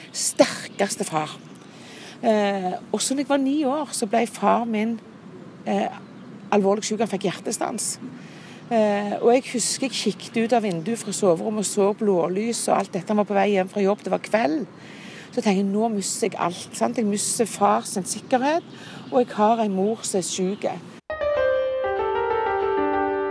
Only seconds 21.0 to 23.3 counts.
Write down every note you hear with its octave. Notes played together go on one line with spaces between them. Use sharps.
D#5
D5
C5
G4
A4
A#4
A4
G4
A4
D4
G4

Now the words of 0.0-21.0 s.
sterkeste far. Eh, og så da jeg var ni år, så ble far min eh, alvorlig syk. Han fikk hjertestans. Eh, og jeg husker jeg kikket ut av vinduet fra soverommet og så blålys og alt dette. Han var på vei hjem fra jobb, det var kveld. Så tenker jeg nå mister jeg alt. Sant? Jeg mister fars sikkerhet, og jeg har en mor som er syk.